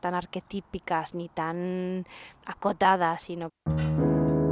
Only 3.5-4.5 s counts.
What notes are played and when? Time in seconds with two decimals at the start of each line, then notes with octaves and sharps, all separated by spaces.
3.66 D#2
3.98 C#3 G#3 B3 E4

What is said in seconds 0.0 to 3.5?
tan arquetípicas ni tan acotadas, sino